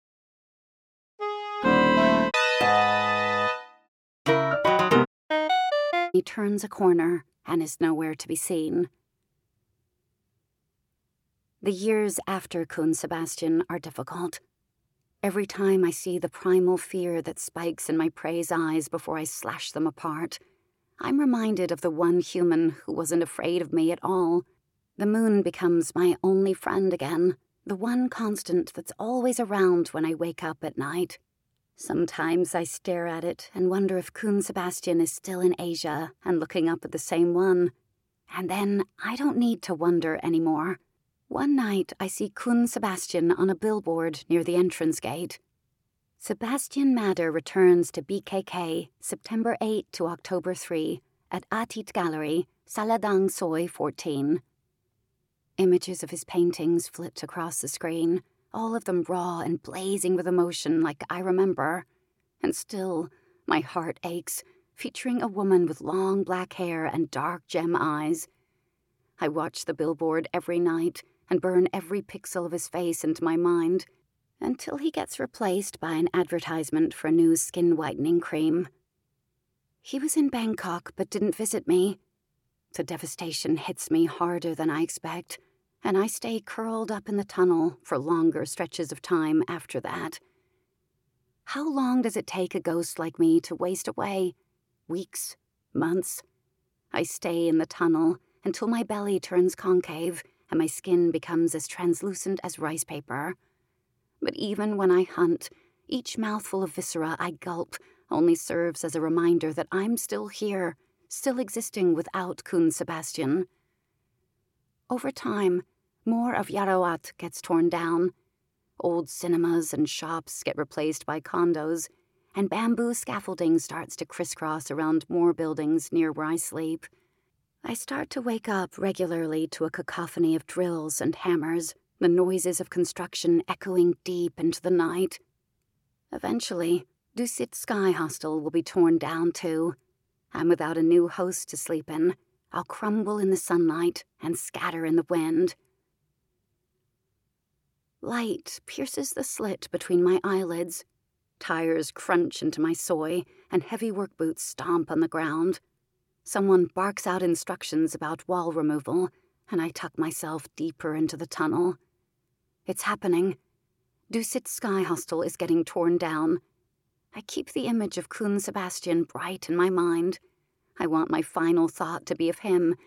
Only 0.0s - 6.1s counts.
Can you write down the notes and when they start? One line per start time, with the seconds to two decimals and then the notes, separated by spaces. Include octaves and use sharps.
1.20 G#4
1.64 D#1 D3 C5 B5
1.97 A3
2.34 B4 D#5 A5
2.61 G#2
4.26 C#3 E4 A#4
4.51 D5 F6
4.65 F#3 F#4 D#5 G5 B5
4.79 F#3 C6 D#6
4.91 C3 G#3 B3 A#4
5.30 D#4
5.49 F#5
5.71 D5
5.92 F4